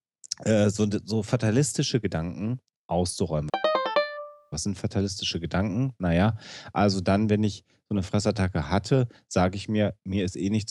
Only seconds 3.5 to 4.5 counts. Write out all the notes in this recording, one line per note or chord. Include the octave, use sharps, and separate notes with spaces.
G5
D#5
C5
A4
D5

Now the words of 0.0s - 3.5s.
äh, so, so fatalistische Gedanken auszuräumen.